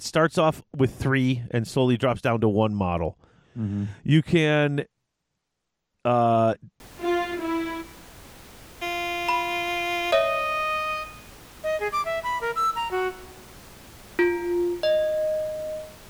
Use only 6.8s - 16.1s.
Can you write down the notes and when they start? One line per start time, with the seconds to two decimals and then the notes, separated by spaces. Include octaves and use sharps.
7.02 F4
7.41 E4
8.82 F4
9.29 B5
10.12 C#5 D#5 E5
11.64 D#5
11.80 G#4
11.93 D6
12.05 E5
12.24 B5
12.41 A#4
12.56 E6
12.76 A#5
12.91 F#4
14.19 F4
14.83 D#5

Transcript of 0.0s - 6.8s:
It starts off with three and slowly drops down to one model. You can uh,